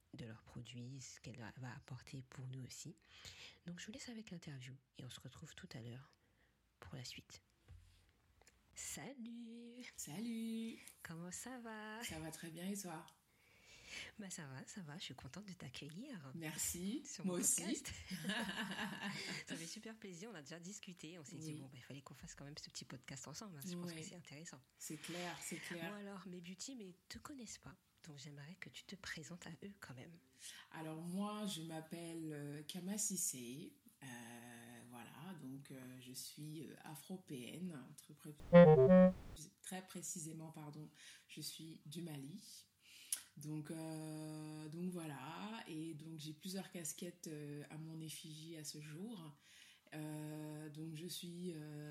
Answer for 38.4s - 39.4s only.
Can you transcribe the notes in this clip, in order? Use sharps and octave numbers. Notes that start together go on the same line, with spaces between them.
F3
D#3
C3
F#3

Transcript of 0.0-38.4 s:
de leurs produits, ce qu'elle va apporter pour nous aussi. Donc je vous laisse avec l'interview et on se retrouve tout à l'heure pour la suite. Salut Salut Comment ça va? Ça va très bien et toi? Bah ça va, ça va, je suis contente de t'accueillir. Merci, moi aussi. ça fait super plaisir, on a déjà discuté, on s'est dit bon, bah, il fallait qu'on fasse quand même ce petit podcast ensemble, hein. je pense que c'est intéressant. C'est clair, c'est clair. Bon alors, mes beauty, mais te connaissent pas, donc j'aimerais que tu te présentes à eux quand même. Alors moi, je m'appelle euh, Kama Sissé, voilà, donc euh, je suis euh, afropéenne, très,